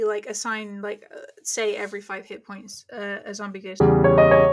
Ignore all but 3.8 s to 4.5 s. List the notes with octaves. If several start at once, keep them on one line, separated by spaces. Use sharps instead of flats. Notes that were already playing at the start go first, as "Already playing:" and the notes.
Already playing: E2 C#3 G3
C#5
D#5
C#5